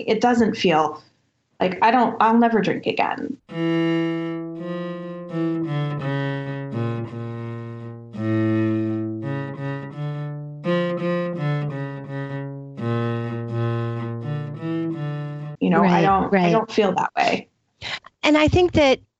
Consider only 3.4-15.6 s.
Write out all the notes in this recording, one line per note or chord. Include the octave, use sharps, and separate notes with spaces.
E3
F3
E3
D3
C#3
A#2
A#2
A2
C#3
C#3
D3
F3
F3
D3
C#3
C#3
A#2
A#2
D3
E3
D3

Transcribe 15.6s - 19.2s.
You know, Right, I don't, right. I don't feel that way. And I think that